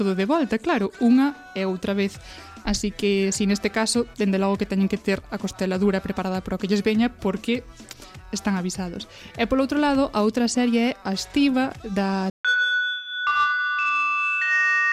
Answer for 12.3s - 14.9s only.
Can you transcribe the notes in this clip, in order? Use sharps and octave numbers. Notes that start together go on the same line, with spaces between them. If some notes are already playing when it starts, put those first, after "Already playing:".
F#6
D6
E7
A#6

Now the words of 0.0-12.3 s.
todo de volta, claro, unha e outra vez. Así que, si neste caso, dende logo que teñen que ter a costela dura preparada para o que lles veña, porque están avisados. E polo outro lado, a outra serie é Astiva da